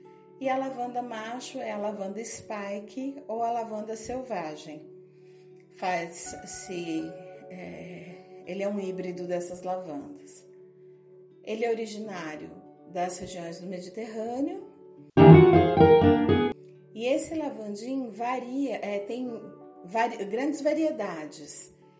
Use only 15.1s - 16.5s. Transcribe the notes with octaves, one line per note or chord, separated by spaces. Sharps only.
D#3 E3 A#3 D4 G4
F4 F#4 F#5
G#4 C5 F5
A#4 G5
A#3 D4
B3 G#4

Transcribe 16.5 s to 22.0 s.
e esse lavandim varia, é, tem vari, grandes variedades.